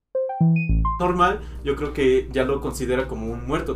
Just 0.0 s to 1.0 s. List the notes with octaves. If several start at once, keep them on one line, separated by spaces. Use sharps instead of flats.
C5
G5
E3
D#7
A1
C6